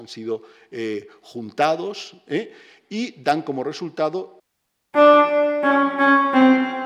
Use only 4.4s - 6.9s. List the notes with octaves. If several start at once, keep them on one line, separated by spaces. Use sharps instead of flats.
D4
C#4
C#4
C4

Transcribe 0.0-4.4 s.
han sido eh, juntados ¿eh? y dan como resultado